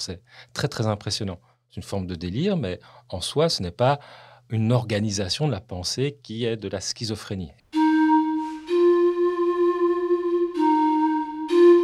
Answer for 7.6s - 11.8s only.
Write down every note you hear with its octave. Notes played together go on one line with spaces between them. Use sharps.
D#4
F4
D#4
F4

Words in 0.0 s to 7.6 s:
C'est très, très impressionnant. C'est une forme de délire, mais en soi, ce n'est pas une organisation de la pensée qui est de la schizophrénie.